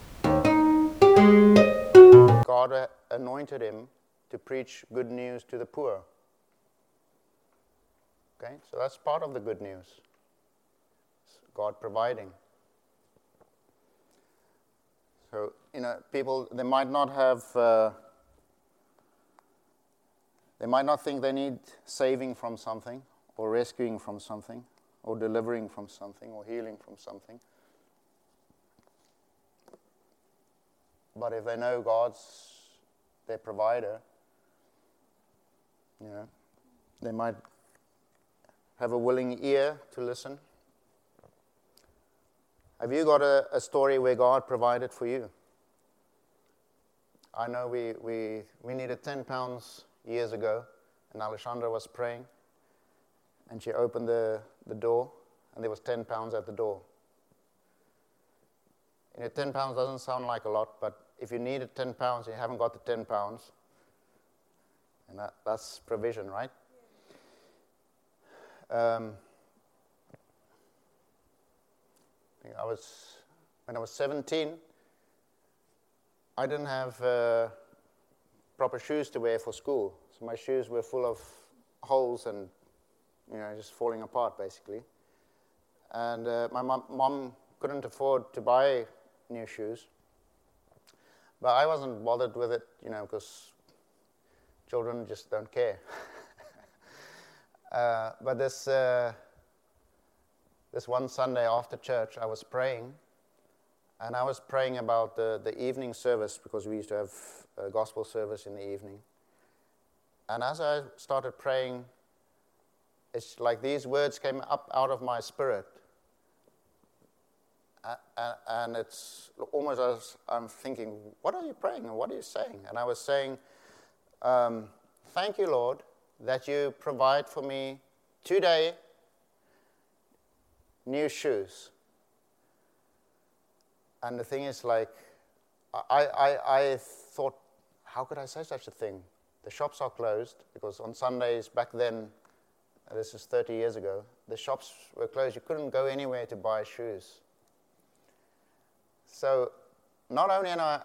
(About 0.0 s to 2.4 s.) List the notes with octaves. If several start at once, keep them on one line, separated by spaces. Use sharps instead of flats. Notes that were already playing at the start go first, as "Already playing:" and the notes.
D#2
D#4
G4
G#3
D#5
F#4
B2
A#2